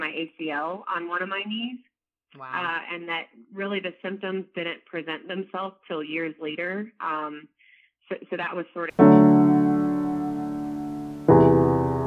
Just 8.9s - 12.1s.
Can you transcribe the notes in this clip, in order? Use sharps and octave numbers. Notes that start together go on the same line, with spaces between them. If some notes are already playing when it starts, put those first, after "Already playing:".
D3 F#3 A3
E2 C3 E3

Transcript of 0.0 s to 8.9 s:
my ACL on one of my knees. Wow. Uh, and that really the symptoms didn't present themselves till years later. Um, so, so that was sort